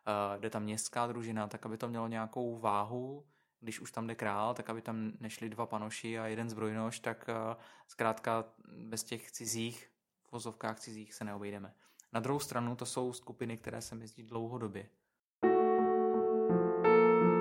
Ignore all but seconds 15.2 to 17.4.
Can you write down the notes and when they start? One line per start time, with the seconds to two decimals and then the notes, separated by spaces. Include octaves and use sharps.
15.43 A3 F#4
15.78 A3
16.14 A3
16.49 F3
16.84 A#3 A4
17.21 F3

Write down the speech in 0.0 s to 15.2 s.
jde tam městská družina, tak aby to mělo nějakou váhu, když už tam jde král, tak aby tam nešli dva panoši a jeden zbrojnož, tak zkrátka bez těch cizích, v vozovkách cizích se neobejdeme. Na druhou stranu to jsou skupiny, které se jezdí dlouhodobě.